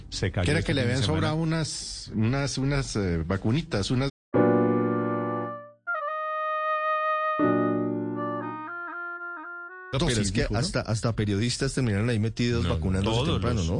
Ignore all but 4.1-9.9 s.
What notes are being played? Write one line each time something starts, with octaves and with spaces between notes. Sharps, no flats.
A#2 F#3 B3 D4 D5
F5
D#5
D5
D#5
A#2 F#3 D4
D5
D#4
F4
D#4
F4
F4
D#4
F4
F#4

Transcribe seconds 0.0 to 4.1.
Se cayó Que era este que le habían sobrado unas, unas, unas eh, vacunitas, unas